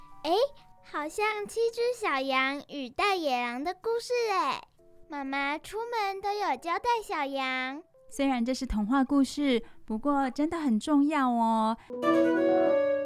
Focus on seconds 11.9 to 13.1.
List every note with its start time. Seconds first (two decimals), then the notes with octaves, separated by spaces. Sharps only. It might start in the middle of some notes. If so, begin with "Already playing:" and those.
Already playing: B3 B4
12.02 E4 D5
12.13 C#5
12.24 B4
12.34 F#4 C#5
12.49 F#5
12.57 E5
12.65 D4 D5